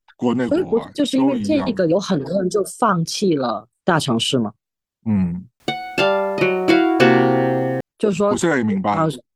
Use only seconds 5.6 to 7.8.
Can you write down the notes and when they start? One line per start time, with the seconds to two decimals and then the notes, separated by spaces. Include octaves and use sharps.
5.68 F#5
5.98 G3 F5 A5
6.38 F#3 D#5
6.68 E4 F#4 F5
7.00 C3 A#3 F#4 A5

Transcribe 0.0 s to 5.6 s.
国内国外，就是因为这一个有很多人就放弃了大城市嘛。嗯，